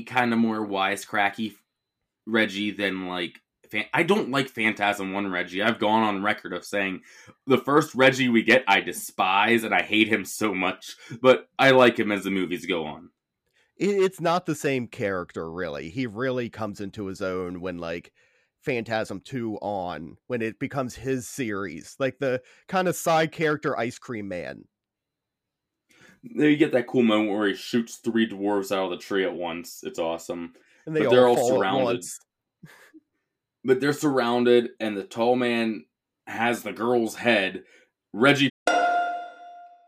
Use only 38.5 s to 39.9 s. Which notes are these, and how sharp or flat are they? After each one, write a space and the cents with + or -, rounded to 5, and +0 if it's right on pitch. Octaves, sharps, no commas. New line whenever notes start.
F5 +10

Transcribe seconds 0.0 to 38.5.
kind of more wisecracky Reggie than like I don't like Phantasm 1 Reggie. I've gone on record of saying the first Reggie we get, I despise and I hate him so much, but I like him as the movies go on. It's not the same character, really. He really comes into his own when, like, Phantasm 2 on, when it becomes his series, like the kind of side character Ice Cream Man. There you get that cool moment where he shoots three dwarves out of the tree at once. It's awesome. And they but they're all, all surrounded but they're surrounded, and the tall man has the girl's head. Reggie